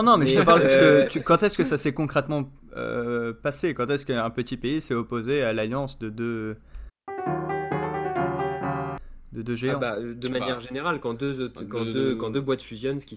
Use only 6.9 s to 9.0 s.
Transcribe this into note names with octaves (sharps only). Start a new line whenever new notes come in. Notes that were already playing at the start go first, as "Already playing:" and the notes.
G4
F#4
D#2 D#3 F#3 F4
G4
D#2 D#3 F#3 G#4
A4
G4
F#4
D#2 C#3 F#3 F4
G4
D#2 C#3 F#3